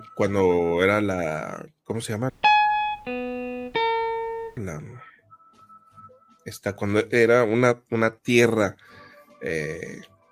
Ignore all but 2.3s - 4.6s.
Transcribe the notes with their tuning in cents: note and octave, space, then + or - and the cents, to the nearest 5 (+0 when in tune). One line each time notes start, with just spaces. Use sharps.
G#5 +25
B3 +10
A#4 -40